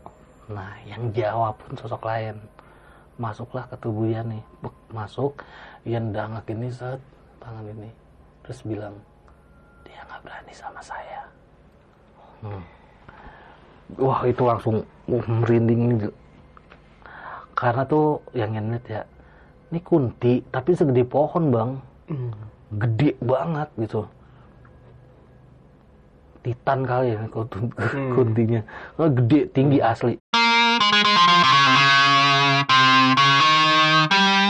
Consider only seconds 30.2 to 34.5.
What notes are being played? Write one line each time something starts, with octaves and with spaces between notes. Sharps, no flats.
A#3
G#3
G#3
G#3
F3
F3
C3
C#3
C3
C#3
C3
C#3
D#3
G3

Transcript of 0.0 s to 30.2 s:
Nah yang jawab pun sosok lain. Masuklah ke tubuh Ian nih. Bek, masuk. Ian dangak ini set tangan ini. Terus bilang dia nggak berani sama saya. Hmm. wah itu langsung uh, merinding karena tuh yang ini ya ini kunti tapi segede pohon bang. Hmm. gede banget gitu titan kali ya hmm. kuntinya. Nah, gede tinggi asli.